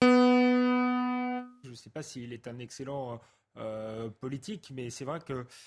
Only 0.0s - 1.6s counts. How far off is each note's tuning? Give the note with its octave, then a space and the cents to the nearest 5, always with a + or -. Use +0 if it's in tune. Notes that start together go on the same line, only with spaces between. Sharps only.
B3 +10